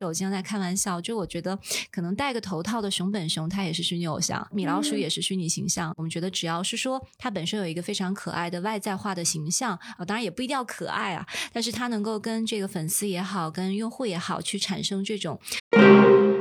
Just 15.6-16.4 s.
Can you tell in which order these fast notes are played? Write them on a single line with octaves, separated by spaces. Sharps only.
A#4 G#3 C5 G4